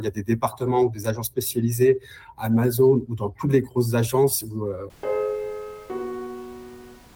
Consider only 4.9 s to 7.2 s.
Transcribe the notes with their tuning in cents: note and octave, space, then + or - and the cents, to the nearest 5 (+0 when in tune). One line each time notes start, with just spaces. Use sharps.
G#4 +30 C5 -10 D#5 +0
B3 -35 F#4 +0